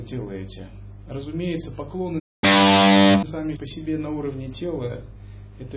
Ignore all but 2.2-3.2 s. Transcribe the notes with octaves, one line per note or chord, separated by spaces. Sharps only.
G2